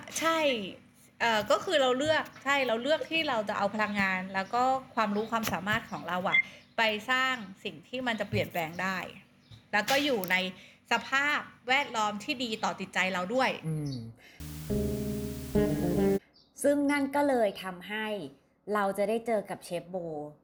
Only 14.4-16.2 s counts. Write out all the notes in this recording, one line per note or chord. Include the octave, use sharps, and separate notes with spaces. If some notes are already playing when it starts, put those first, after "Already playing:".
Already playing: D#2 D3
D2 C3 G#3
D2 D3 G#3
D#3
F3
G3